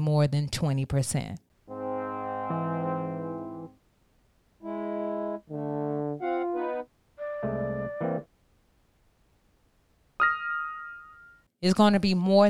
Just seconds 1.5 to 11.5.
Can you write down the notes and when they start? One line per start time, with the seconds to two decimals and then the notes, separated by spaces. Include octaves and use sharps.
1.70 G#2 C4
2.50 E3
4.63 G#3 E4
5.50 D3 A3
6.21 C4 F4 F5 F#5
6.54 B3 D#4 B4
7.19 D5
7.43 C2 G#3 A3
8.01 E3 A#3 C4
10.20 D#6 F6 A#6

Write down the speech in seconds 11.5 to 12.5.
It's going to be more